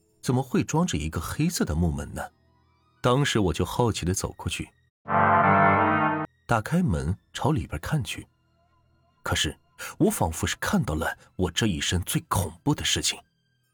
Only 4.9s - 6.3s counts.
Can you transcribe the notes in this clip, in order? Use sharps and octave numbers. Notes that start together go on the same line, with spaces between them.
G2 D3 F3 A3
G2 D#3 G3 D4 A4
D#3 A3 D#4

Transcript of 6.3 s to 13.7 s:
打开门朝里边看去。可是，我仿佛是看到了我这一生最恐怖的事情：